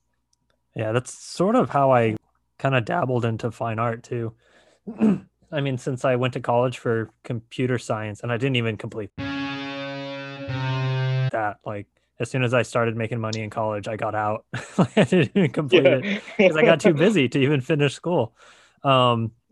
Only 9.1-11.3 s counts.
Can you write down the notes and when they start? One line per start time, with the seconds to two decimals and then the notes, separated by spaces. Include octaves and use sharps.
9.20 C#3
10.48 C3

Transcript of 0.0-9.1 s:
Yeah, that's sort of how I kind of dabbled into fine art too. I mean, since I went to college for computer science and I didn't even complete